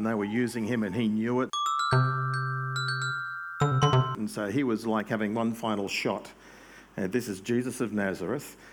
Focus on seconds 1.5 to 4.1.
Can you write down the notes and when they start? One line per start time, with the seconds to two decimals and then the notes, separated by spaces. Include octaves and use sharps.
1.53 D6
1.66 E6
1.79 F6
1.91 C3 G6
2.34 G6
2.76 F6
2.88 G6
3.02 F6
3.60 D3 E6
3.71 C3
3.82 D3 C6
3.93 C3